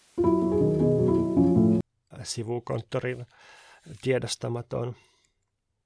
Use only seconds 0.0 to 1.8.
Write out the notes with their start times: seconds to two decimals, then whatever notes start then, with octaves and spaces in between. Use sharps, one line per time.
0.18 F4
0.24 F#3 E4
0.42 F#3
0.52 G#4
0.61 D#3
0.80 B2 G#4
0.98 F#3
1.08 E4
1.18 F#3
1.36 F3 C#4
1.56 A2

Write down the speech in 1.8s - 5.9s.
sivukonttorin tiedostamaton.